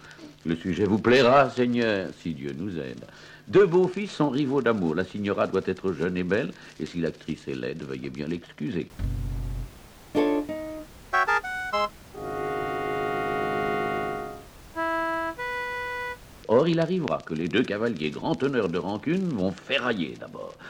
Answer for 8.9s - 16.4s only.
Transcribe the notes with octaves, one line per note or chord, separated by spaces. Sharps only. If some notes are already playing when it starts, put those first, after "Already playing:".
F#1 B2
D4 D#4 F4 A4 C5 C#5
D#4
F#4 C#5 E5 G5
G#4 A#4 A5
F#5
G#3 C6 E6
G#1 C#2 F#4 G#4 D#5 F5
E4
B4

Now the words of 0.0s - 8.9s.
Le sujet vous plaira, Seigneur, si Dieu nous aide. Deux beaux fils sont rivaux d'amour. La signora doit être jeune et belle, et si l'actrice est laide, veuillez bien l'excuser.